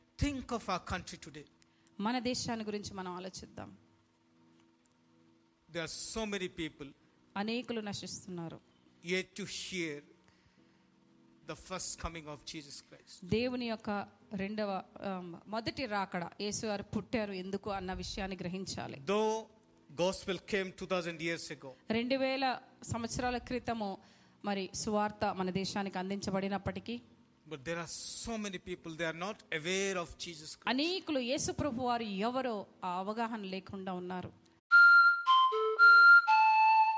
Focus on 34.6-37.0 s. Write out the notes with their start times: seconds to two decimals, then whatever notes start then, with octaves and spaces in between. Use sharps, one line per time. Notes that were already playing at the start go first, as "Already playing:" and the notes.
34.71 F6
35.27 C6
35.52 A4
35.78 F6
36.27 A5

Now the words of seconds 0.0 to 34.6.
think of our country today మన దేశాన్ని గురించి మనం ఆలోచిద్దాం. There are so many people అనేకులు నశిస్తున్నారు. yet to hear the first coming of Jesus Christ. దేవుని యొక్క రెండవ మొదటి రాకడ యేసు వారు పుట్టారు ఎందుకు అన్న విషయాన్ని గ్రహించాలి. Though gospel came 2000 years ago, రెండు వేల సంవత్సరాల క్రితము మరి సువార్త మన దేశానికి అందించబడినప్పటికీ but there are so many people they are not aware of Jesus Christ. అనేకులు యేసు ప్రభు వారు ఎవరో ఆ అవగాహన లేకుండా ఉన్నారు